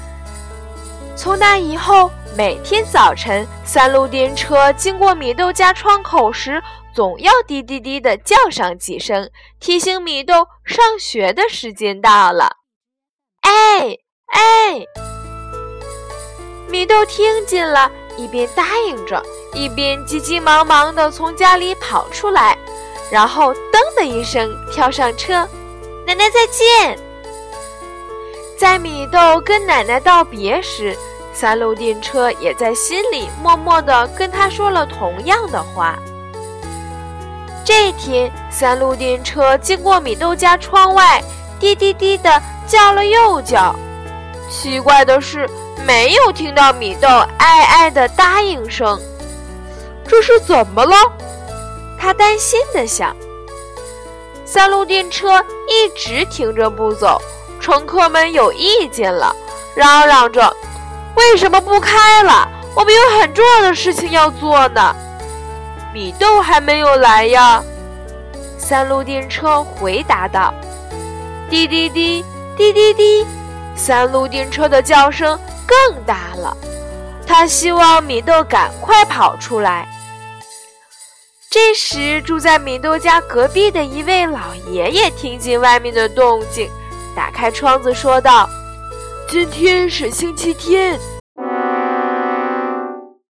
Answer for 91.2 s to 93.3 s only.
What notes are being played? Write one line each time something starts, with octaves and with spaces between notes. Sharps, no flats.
B3 C4 D4 F#4 G4